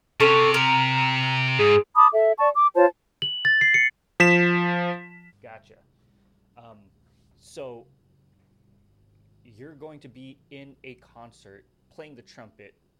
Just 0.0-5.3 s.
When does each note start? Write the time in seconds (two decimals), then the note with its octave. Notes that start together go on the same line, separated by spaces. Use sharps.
0.20 C3 C#4 A4 C#5
0.54 A#4
1.59 G#2 G#4
1.96 A5 B5 D6 D#6
2.12 A4 E5
2.39 D5 A5 C#6
2.54 D6
2.76 F4 C5 C#5 A5
3.22 F#7
3.45 A6
3.61 C7
3.74 C#7
4.20 F3 B6 E7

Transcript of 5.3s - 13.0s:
Gotcha. Um, so you're going to be in a concert playing the trumpet